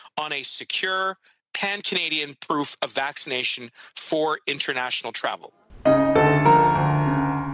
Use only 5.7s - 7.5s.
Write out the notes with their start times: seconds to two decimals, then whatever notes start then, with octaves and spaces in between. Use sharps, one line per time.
5.85 C#3 D#4 D#5
6.15 D2 A4 A5
6.45 F3 A#4 A#5
6.75 D2
7.06 C#3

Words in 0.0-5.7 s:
on a secure pan Canadian proof of vaccination for international travel.